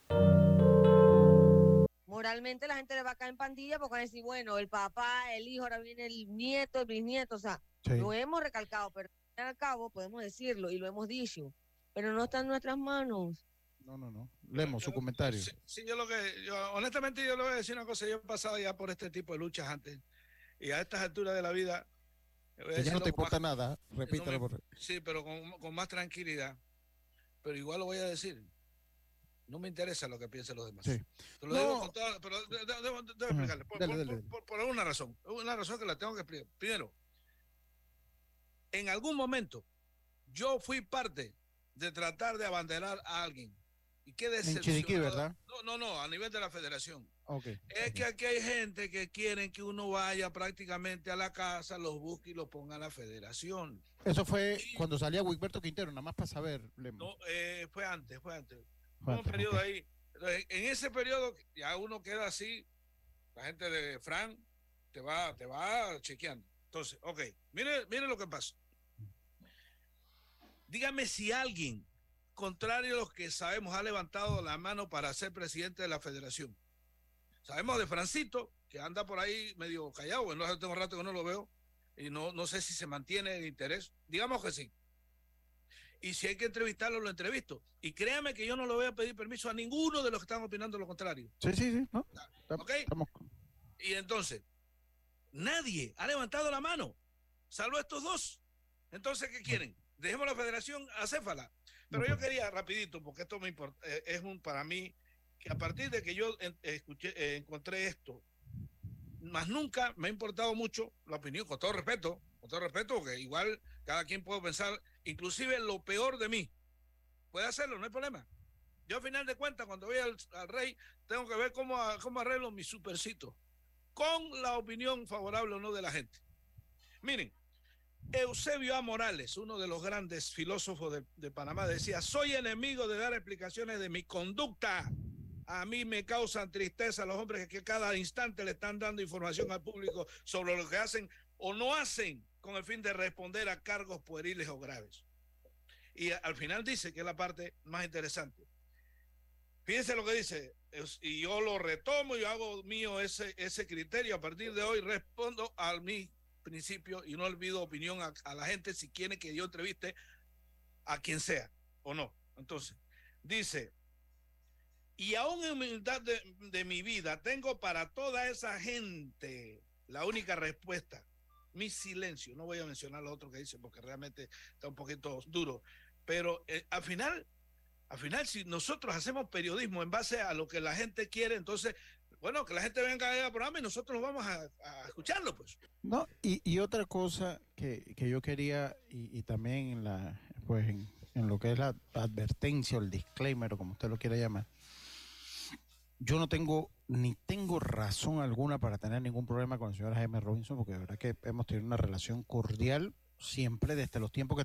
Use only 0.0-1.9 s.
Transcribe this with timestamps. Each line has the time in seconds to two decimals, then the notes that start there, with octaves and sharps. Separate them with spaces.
0.10 F#2 D#3 F#3 A#4 D5
0.59 A4 C5
0.84 A4 C5
1.09 F#2 D#3 F#3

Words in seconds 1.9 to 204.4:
moralmente la gente le va a caer en pandilla porque van a decir, bueno, el papá, el hijo, ahora viene el nieto, el bisnieto, o sea, lo hemos recalcado, pero al cabo podemos decirlo y lo hemos dicho, pero no está en nuestras manos. No, no, no. Leemos su comentario. Sí, yo lo que, yo, honestamente, yo le voy a decir una cosa. Yo he pasado ya por este tipo de luchas antes. Y a estas alturas de la vida. ya no te importa nada, repítalo. por... Sí, pero con, con, más tranquilidad. Pero igual lo voy a decir. No me interesa lo que piensen los demás. Sí. Te lo digo con toda, pero debo, explicarle. Por, por, por, alguna razón. Una razón que la tengo que explicar. Primero, en algún momento yo fui parte de tratar de abanderar a alguien. ¿Y qué En ¿verdad? No, no, no, a nivel de la federación. Okay. Es que aquí hay gente que quieren que uno vaya prácticamente a la casa, los busque y los ponga a la federación. Eso fue cuando salía Wigberto Quintero, nada más para saber. No, eh, fue antes, fue antes. Fue un periodo ahí. en ese periodo ya uno queda así, la gente de Fran te va, te va chequeando. Entonces, ok, mire, mire lo que pasa. Dígame si alguien, contrario a los que sabemos, ha levantado la mano para ser presidente de la federación. Sabemos de Francito, que anda por ahí medio callado, bueno, hace tengo rato que no lo veo, y no, no sé si se mantiene el interés. Digamos que sí. Y si hay que entrevistarlo, lo entrevisto. Y créame que yo no lo voy a pedir permiso a ninguno de los que están opinando lo contrario. Sí, sí, sí. ¿no? ¿Ok? Y entonces, nadie ha levantado la mano, salvo estos dos. Entonces, ¿qué quieren? Dejemos la federación acéfala. Pero yo quería rapidito, porque esto me importa, eh, es un para mí, que a partir de que yo escuché, eh, encontré esto, más nunca me ha importado mucho la opinión, con todo respeto, con todo respeto, porque igual cada quien puede pensar, inclusive lo peor de mí. Puede hacerlo, no hay problema. Yo a final de cuentas, cuando voy al, rey, tengo que ver cómo, cómo arreglo mi supercito, con la opinión favorable o no de la gente. Miren, Eusebio A. Morales, uno de los grandes filósofos de, Panamá, decía, soy enemigo de dar explicaciones de mi conducta. A mí me causan tristeza los hombres que cada instante le están dando información al público sobre lo que hacen o no hacen con el fin de responder a cargos pueriles o graves. Y al final dice que es la parte más interesante. Fíjense lo que dice, y yo lo retomo y hago mío ese, ese criterio. A partir de hoy respondo a mi principio y no olvido opinión a, la gente si quiere que yo entreviste a quien sea o no. Entonces, dice, y aún en humildad de, de mi vida tengo para toda esa gente la única respuesta, mi silencio. No voy a mencionar lo otro que dice porque realmente está un poquito duro, pero eh, al final al final, si nosotros hacemos periodismo en base a lo que la gente quiere, entonces, bueno, que la gente venga al programa y nosotros vamos a, escucharlo, pues. No, y, otra cosa que, yo quería, y, también en la, pues en, lo que es la advertencia o el disclaimer, o como usted lo quiera llamar, yo no tengo ni tengo razón alguna para tener ningún problema con el señor Jaime Robinson, porque de verdad que hemos tenido una relación cordial siempre desde los tiempos que